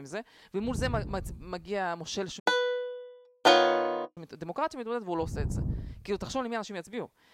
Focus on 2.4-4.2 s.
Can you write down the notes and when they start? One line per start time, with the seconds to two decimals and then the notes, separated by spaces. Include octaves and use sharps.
2.47 B4
3.45 D#3 B3 F4 C#5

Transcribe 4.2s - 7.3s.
דמוקרטי שמתמודד והוא לא עושה את זה. כאילו, תחשוב למי אנשים יצביעו.